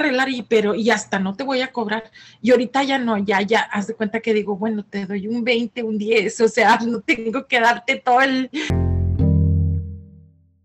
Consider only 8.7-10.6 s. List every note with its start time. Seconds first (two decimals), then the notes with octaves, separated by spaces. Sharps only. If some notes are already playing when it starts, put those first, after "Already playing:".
Already playing: F1 F2 C3
9.19 F2 D#3 G3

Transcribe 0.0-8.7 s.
arreglar y pero y hasta no te voy a cobrar. Y ahorita ya no, ya, ya, haz de cuenta que digo, bueno, te doy un 20, un 10, o sea, no tengo que darte todo el,